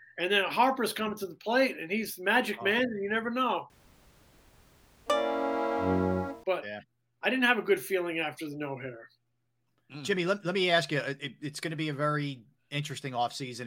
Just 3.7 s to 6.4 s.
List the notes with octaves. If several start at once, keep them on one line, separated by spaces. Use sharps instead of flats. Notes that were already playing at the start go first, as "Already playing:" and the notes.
A#3 C#4 E4 D5
F#2